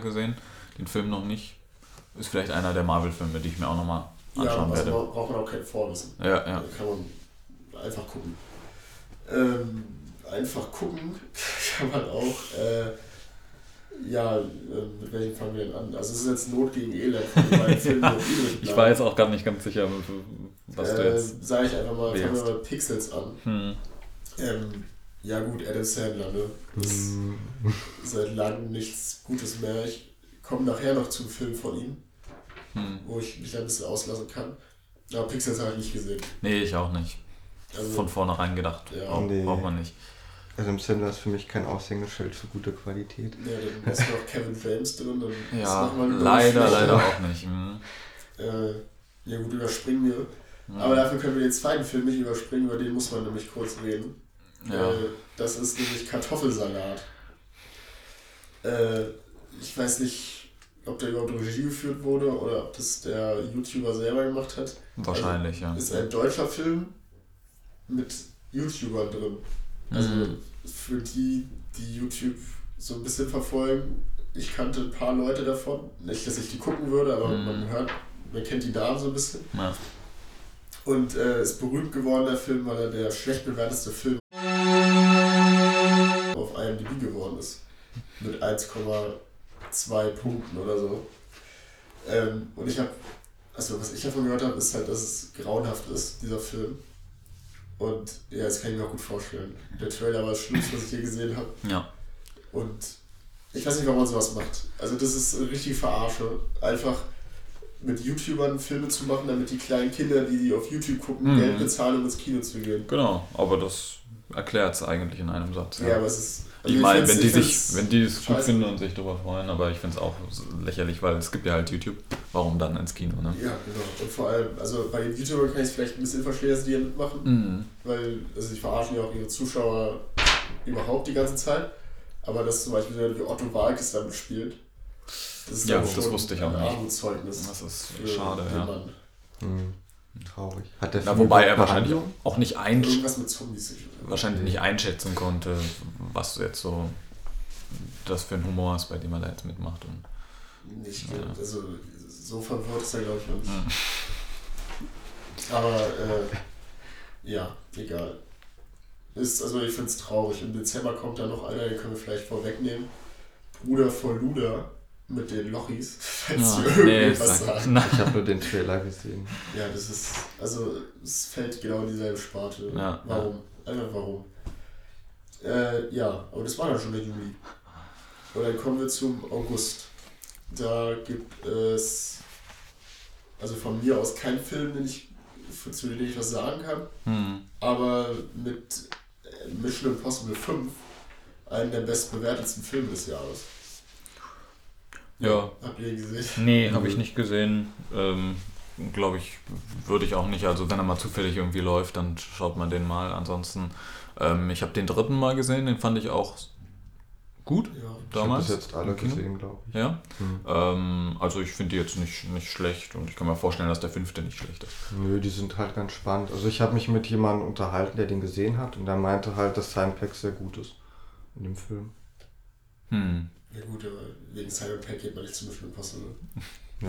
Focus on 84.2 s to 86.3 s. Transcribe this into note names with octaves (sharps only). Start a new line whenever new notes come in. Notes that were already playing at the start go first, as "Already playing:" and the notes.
F#3 A5 E6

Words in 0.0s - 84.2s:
gesehen, den Film noch nicht. Ist vielleicht einer der Marvel-Filme, die ich mir auch nochmal Ja, anschauen also werde. man- braucht man auch kein Vorwissen. Ja, ja. Da kann man einfach gucken. Ähm, einfach gucken kann man auch. Äh, ja, äh, mit welchem fangen wir denn an? Also es ist jetzt Not gegen Elend übrig Ich war jetzt auch gar nicht ganz sicher, was du äh, jetzt. Sag ich einfach mal, fangen wir mal Pixels an. Hm. Ähm, ja gut, Adam Sandler, ne? Ist Hm, seit langem nichts Gutes mehr. Ich komme nachher noch zum Film von ihm, Hm. wo ich mich ein bisschen auslassen kann. Aber Pixels habe ich nicht gesehen. Nee, ich auch nicht. Also, Von vornherein gedacht. Ja. Braucht, Nee. braucht man nicht. Adam Sandler ist für mich kein Aushängeschild für gute Qualität. Ja, dann ist noch Kevin James drin. Dann ist Ja, leider, leider auch nicht. Hm. Äh, ja gut, überspringen wir. Ja. Aber dafür können wir den zweiten Film nicht überspringen, über den muss man nämlich kurz reden. ja. Äh, das ist nämlich Kartoffelsalat. Äh, ich weiß nicht, ob der überhaupt Regie geführt wurde oder ob das der YouTuber selber gemacht hat. Wahrscheinlich, ja. Ist ein deutscher Film mit YouTubern drin. Also Mhm. für die, die YouTube so ein bisschen verfolgen, ich kannte ein paar Leute davon. Nicht, dass ich die gucken würde, aber Mhm. man hört, man kennt die Namen so ein bisschen. Ja. Und äh, ist berühmt geworden, der Film, weil er der schlecht bewerteste Film